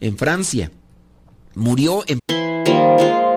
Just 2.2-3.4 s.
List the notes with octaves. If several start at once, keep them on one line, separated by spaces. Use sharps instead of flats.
E3 E4 C6
D#3 F3 G3 A#3
F3 G#3 F4